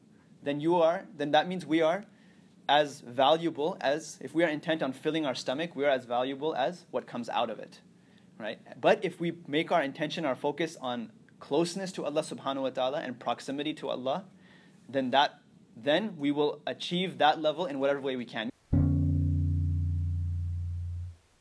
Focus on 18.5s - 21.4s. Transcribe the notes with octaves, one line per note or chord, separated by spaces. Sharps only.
F2 D3 B3 C#4